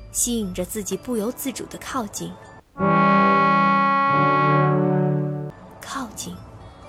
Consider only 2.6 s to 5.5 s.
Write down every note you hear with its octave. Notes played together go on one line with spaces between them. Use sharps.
E3 G3 C#4
D3 F#3